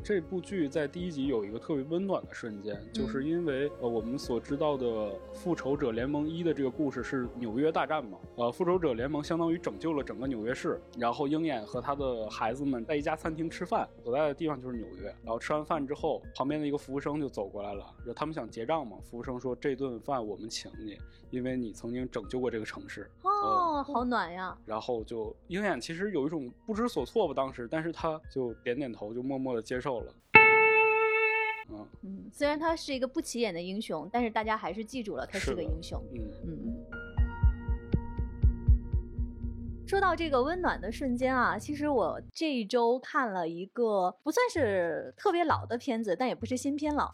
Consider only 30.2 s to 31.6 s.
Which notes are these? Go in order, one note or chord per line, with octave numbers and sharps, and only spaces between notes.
A4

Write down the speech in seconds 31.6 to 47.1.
嗯嗯，虽然他是一个不起眼的英雄，但是大家还是记住了他是个英雄。嗯嗯。说到这个温暖的瞬间啊，其实我这一周看了一个不算是特别老的片子，但也不是新片了。